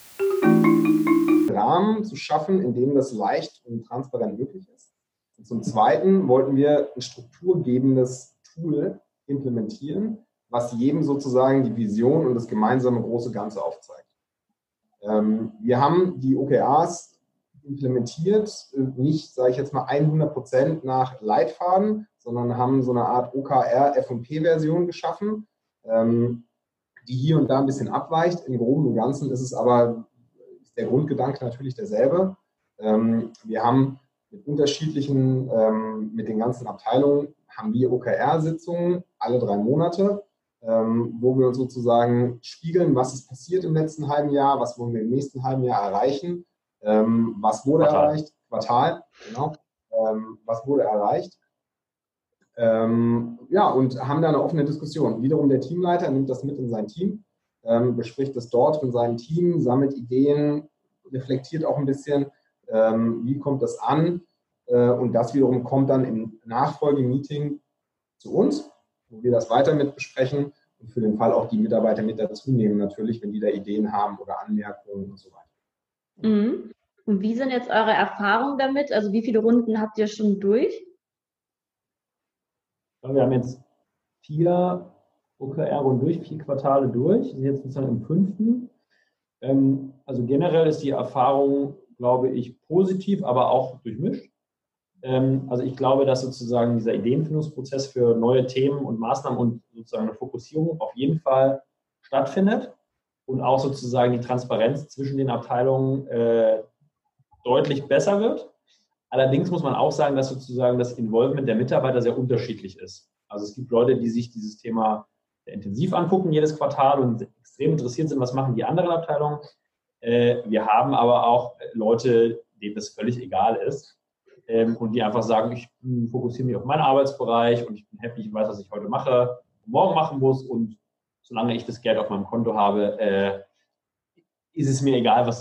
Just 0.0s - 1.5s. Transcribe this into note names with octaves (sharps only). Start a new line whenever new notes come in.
G4
F#4
E3 A3 C#4 D#4 F4
D4 E4
D#4
D4 E4
D#4 F4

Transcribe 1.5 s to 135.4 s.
Rahmen zu schaffen, in dem das leicht und transparent möglich ist. Und zum Zweiten wollten wir ein strukturgebendes Tool implementieren, was jedem sozusagen die Vision und das gemeinsame große Ganze aufzeigt. Ähm, wir haben die OKRs implementiert, äh, nicht, sage ich jetzt mal, 100 Prozent nach Leitfaden, sondern haben so eine Art OKR F&P-Version geschaffen, ähm, die hier und da ein bisschen abweicht. Im Groben und Ganzen ist es aber ist der Grundgedanke natürlich derselbe. Ähm, wir haben mit unterschiedlichen, mit den ganzen Abteilungen, haben wir OKR-Sitzungen alle drei Monate, ähm, wo wir uns sozusagen spiegeln, was ist passiert im letzten halben Jahr, was wollen wir im nächsten halben Jahr erreichen, ähm, was wurde Quartal. erreicht, Quartal, genau, ähm, was wurde erreicht ähm, ja, und haben da eine offene Diskussion. Wiederum der Teamleiter nimmt das mit in sein Team, ähm, bespricht das dort mit seinem Team, sammelt Ideen, reflektiert auch ein bisschen, ähm, wie kommt das an. Äh, und das wiederum kommt dann im Nachfolgemeeting zu uns, wo wir das weiter mit besprechen und für den Fall auch die Mitarbeiter mit dazu nehmen, natürlich, wenn die da Ideen haben oder Anmerkungen und so weiter. Mhm. Und wie sind jetzt eure Erfahrungen damit? Also wie viele Runden habt ihr schon durch? Wir haben jetzt vier OKR-Runden durch, vier Quartale durch, sind jetzt sozusagen im fünften. Ähm, also generell ist die Erfahrung, glaube ich, positiv, aber auch durchmischt. Ähm, also ich glaube, dass sozusagen dieser Ideenfindungsprozess für neue Themen und Maßnahmen und sozusagen eine Fokussierung auf jeden Fall stattfindet und auch sozusagen die Transparenz zwischen den Abteilungen äh, deutlich besser wird. Allerdings muss man auch sagen, dass sozusagen das Involvement der Mitarbeiter sehr unterschiedlich ist. Also es gibt Leute, die sich dieses Thema intensiv angucken jedes Quartal und extrem interessiert sind, was machen die anderen Abteilungen. Äh, wir haben aber auch Leute, denen das völlig egal ist ähm, und die einfach sagen, ich fokussiere mich auf meinen Arbeitsbereich und ich bin happy, ich weiß, was ich heute mache, morgen machen muss und solange ich das Geld auf meinem Konto habe, äh, ist es mir egal, was